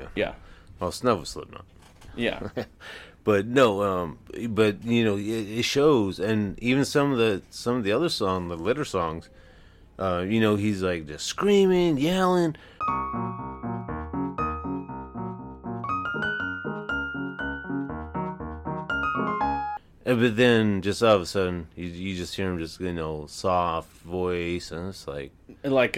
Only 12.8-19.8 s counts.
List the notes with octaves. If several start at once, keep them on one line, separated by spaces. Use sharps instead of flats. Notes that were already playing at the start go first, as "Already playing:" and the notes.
D#6
C2 C#6
A#2 F#3
C2
A#2 F#3
D#2
C#3 F#3
D#2 D#6
C#3 F#3
C2
A#2 F#3
C2
A#2 F#3
C#6
F#2 D#6
F6
D#3 G#3
F#6
F#2 F6
D#3 G#3
C#2 F6
C#3 F#3
C#2 F#6
F#3
C#3
D#2
D#3 F#3
D#2
D#3 F#3
C#2 F6
D#6
C3 F3 G#3 C#6
C6
C#2 G#5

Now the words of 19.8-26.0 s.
but then just all of a sudden you, you just hear him just you know soft voice and it's like like